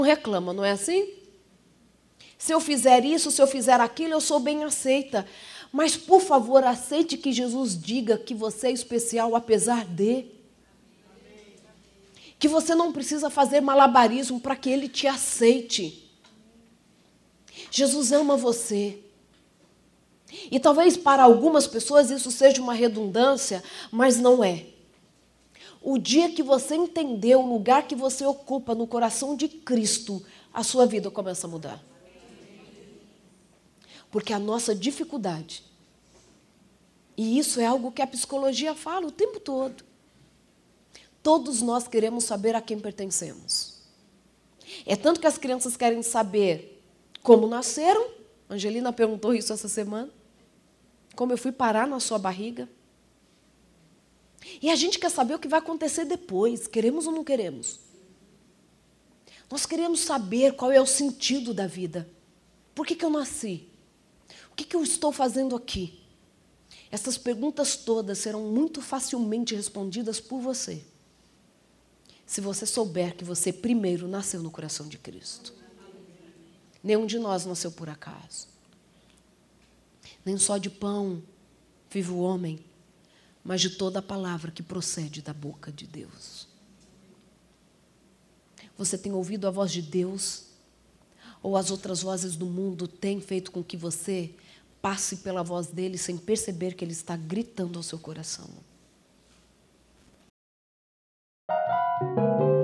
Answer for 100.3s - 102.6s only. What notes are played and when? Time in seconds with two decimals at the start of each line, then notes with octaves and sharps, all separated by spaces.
101.49 D#5 F5 F#5 A#5
101.69 F5 F#5 B5
102.01 C#3 F#4
102.17 G#3 A#3 A#4 B4 E5 G#5
102.38 D3 G4 C5